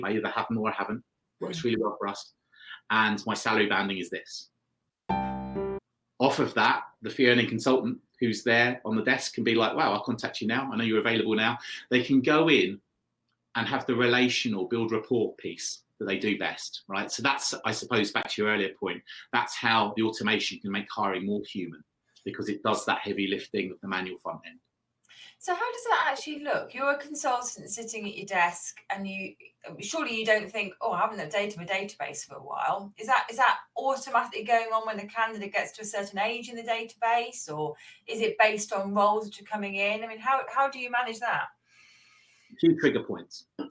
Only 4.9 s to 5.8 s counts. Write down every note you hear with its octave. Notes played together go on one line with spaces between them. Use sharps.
C2 G5 A5
G3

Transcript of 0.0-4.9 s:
I either have them or I haven't. Works really well for us. And my salary banding is this.